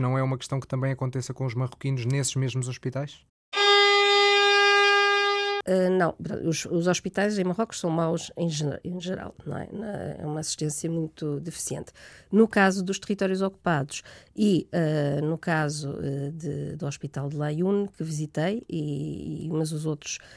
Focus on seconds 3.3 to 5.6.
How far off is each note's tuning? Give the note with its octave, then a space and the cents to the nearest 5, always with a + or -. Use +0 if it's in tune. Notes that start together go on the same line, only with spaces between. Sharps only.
G#4 -45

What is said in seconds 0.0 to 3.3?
Não é uma questão que também aconteça com os marroquinos nesses mesmos hospitais?